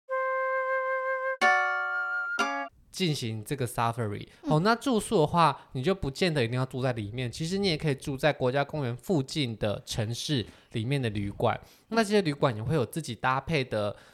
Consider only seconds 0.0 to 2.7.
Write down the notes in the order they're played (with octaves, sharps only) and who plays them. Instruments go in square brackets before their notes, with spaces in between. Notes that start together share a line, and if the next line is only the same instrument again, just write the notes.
[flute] C5
[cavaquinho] F#4 D5 [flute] F6
[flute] C#4 [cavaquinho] F5 D6